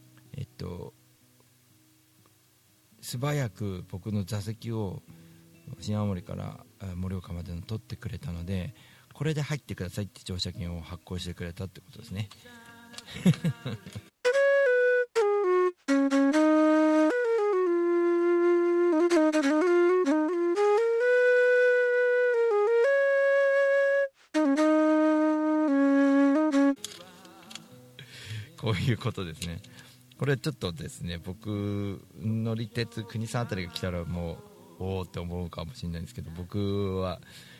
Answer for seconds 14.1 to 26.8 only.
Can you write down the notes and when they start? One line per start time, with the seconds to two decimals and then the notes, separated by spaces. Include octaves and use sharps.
14.25 B4
14.33 C#5
14.66 B4
15.16 A#4
15.22 G#4
15.44 F#4
15.88 C#4
16.11 C#4
16.33 D#4
17.10 B4
17.25 A#4
17.38 G#4
17.53 F#4
17.67 F4
18.93 D#4
19.00 F4
19.10 F4
19.16 D#4
19.33 D#4
19.43 C#4
19.50 D#4
19.62 F#4
19.67 F4
19.89 F#4
20.05 C#4
20.11 D#4
20.29 F#4
20.33 F4
20.56 G#4
20.78 A#4
21.00 B4
22.34 A#4
22.51 G#4
22.67 A#4
22.84 C#5
24.34 D#4
24.45 C#4
24.57 D#4
25.68 C#4
26.35 D#4
26.52 C#4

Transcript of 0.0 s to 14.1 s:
えっと素早く僕の座席を新青森から盛岡までの取ってくれたのでこれで入ってくださいって乗車券を発行してくれたってことですね。